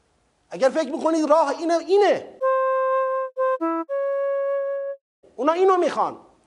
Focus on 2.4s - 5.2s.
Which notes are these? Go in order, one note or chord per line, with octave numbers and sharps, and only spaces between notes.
C5
C5
E4
C#5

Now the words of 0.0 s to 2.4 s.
اگر فکر می‌کنید راه اینه اینه.